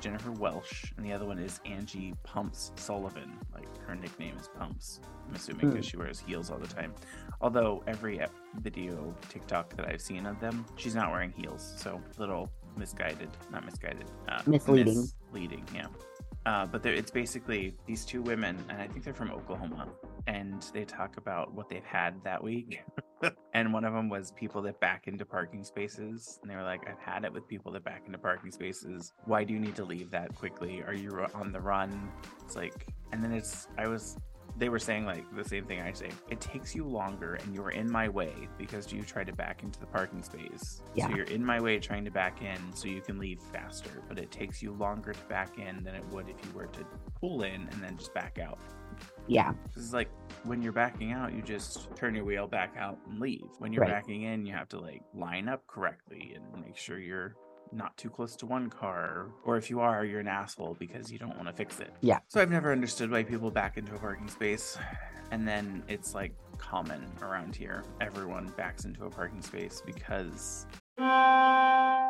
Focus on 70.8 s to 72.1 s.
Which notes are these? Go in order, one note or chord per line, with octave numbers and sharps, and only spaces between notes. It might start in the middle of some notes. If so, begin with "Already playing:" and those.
C4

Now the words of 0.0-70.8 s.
Jennifer Welsh, and the other one is Angie Pumps Sullivan. Like her nickname is Pumps. I'm assuming because she wears heels all the time. Although every video TikTok that I've seen of them, she's not wearing heels, so a little misguided, not misguided, uh, Misleading. misleading, yeah. Uh, but it's basically these two women, and I think they're from Oklahoma, and they talk about what they've had that week. and one of them was people that back into parking spaces, and they were like, "I've had it with people that back into parking spaces. Why do you need to leave that quickly? Are you on the run?" It's like, and then it's I was they were saying like the same thing I say. It takes you longer and you're in my way because you tried to back into the parking space. Yeah. So you're in my way trying to back in so you can leave faster, but it takes you longer to back in than it would if you were to pull in and then just back out. Yeah. Is like when you're backing out, you just turn your wheel back out and leave. When you're Right. backing in, you have to like line up correctly and make sure you're not too close to one car. Or if you are, you're an asshole because you don't want to fix it. Yeah. So I've never understood why people back into a parking space. And then it's like common around here. Everyone backs into a parking space because,